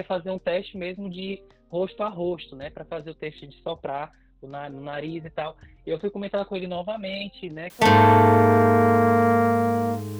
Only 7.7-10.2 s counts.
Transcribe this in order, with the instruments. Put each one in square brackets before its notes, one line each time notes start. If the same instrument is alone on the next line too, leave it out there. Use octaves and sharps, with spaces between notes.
[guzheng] G#2 A3 [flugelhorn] A#3